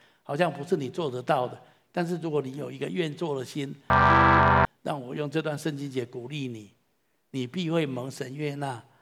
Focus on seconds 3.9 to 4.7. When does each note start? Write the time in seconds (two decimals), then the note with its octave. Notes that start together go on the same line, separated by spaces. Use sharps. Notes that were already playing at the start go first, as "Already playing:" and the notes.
Already playing: E2 C3 G3
4.08 E4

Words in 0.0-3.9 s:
好像不是你做得到的。但是如果你有一个愿做的心，